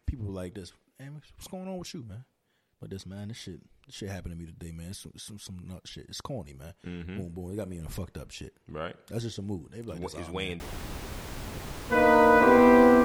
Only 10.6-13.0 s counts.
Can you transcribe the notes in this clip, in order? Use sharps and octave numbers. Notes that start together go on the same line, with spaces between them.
A#3 D4 D#4 B4
B3 C4 E4 G4 B4 C5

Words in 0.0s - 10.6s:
People like this. Hey, what's going on with you, man? But this man, this shit, this shit happened to me today, man. It's some, some, some nut shit. It's corny, man. Boom, boom. It got me in a fucked up shit. right. That's just a mood. They be like, It's this, oh, weighing man.